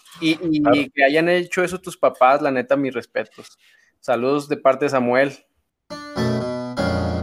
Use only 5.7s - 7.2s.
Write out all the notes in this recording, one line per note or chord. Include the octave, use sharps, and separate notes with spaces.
D4
F#2 B2 A3 A5
B2
A#1 F2 C#3 F#3 G#3 F5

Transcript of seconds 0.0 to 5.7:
Y, que hayan hecho eso tus papás, la neta, mis respetos. Saludos de parte de Samuel.